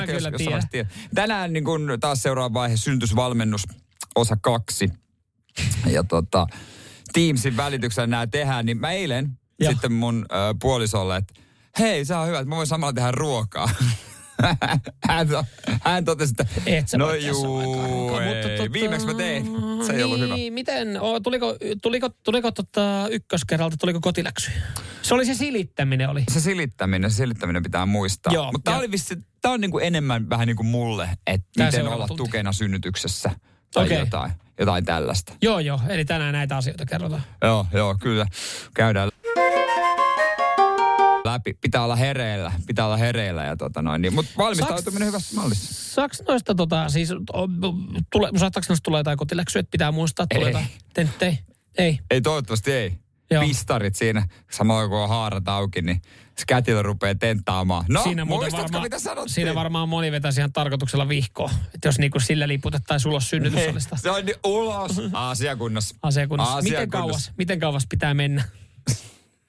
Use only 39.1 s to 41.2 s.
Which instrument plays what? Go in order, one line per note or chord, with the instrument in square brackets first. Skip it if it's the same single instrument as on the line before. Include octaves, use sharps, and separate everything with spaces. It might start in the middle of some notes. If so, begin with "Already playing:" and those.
[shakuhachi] A#4
[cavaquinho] F4 [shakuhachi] C5
[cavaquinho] C5 [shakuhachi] C#5
[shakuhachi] A#5
[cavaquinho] F4
[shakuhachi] C6
[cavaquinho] C#5 [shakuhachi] C6
[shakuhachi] D#5 [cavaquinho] G#5
[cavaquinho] C#5 [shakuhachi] F5
[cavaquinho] G4 [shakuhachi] G5
[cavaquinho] A#4
G4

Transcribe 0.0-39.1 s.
ehkä jos, kyllä jos tiedä. tiedä. tiedä. Tänään niin kun taas seuraava vaihe, syntysvalmennus, osa kaksi. Ja tota, Teamsin välityksellä nämä tehdään, niin mä eilen Joo. sitten mun ö, puolisolle, että hei, se on hyvä, että mä voin samalla tehdä ruokaa. hän, to, hän totesi, että Et no juu, ei. mutta tota- Viimeksi mä tein. Se ei ollut hyvä. Niin, Miten, o, tuliko, tuliko, tuliko tota ykköskerralta, tuliko kotiläksy? Se oli se silittäminen oli. se silittäminen, se silittäminen pitää muistaa. Joo, Mutta tämä oli vissi, tämä on niinku enemmän vähän niin kuin mulle, että Tää miten olla tunti. tukena synnytyksessä tai Okei. jotain, jotain tällaista. Joo, joo. Eli tänään näitä asioita kerrotaan. Joo, joo, kyllä. Käydään